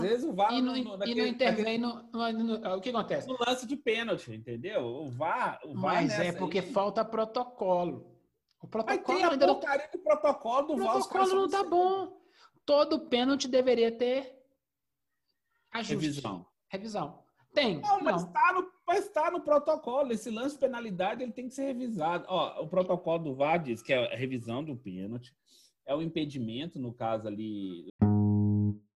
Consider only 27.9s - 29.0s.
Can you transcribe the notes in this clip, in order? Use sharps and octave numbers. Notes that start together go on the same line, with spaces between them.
G#2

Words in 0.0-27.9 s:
vezes o VAR E não, no- e no- não naquele- intervém no, no- no- O que acontece? no lance de pênalti, entendeu? O VAR, o VAR Mas é nessa porque aí- falta protocolo. O Mas protocolo tem a ainda não do protocolo do O protocolo não tá bom. Todo pênalti deveria ter ajuste. Revisão. Revisão. Tem. Não, mas está no, mas tá no protocolo. Esse lance de penalidade ele tem que ser revisado. Ó, o protocolo do VAR diz que é a revisão do pênalti, é o impedimento, no caso ali.